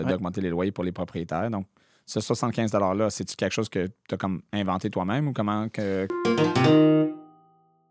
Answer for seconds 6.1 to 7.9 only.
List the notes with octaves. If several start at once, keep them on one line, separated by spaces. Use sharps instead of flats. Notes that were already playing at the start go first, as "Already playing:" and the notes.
Already playing: F4
A#3
D#3
F3
C3
D#3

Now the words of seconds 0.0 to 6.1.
d'augmenter les loyers pour les propriétaires. Donc, ce 75 $-là, c'est-tu quelque chose que tu as comme inventé toi-même ou comment que,